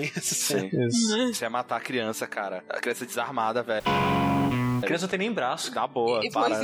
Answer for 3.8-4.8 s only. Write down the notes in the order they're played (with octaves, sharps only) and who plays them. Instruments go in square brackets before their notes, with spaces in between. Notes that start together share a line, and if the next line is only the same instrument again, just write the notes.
[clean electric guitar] F#2 C#3 G#3 F4 B4
B2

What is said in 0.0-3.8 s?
ruim essa cena. Você é matar a criança, cara. A criança desarmada, velho.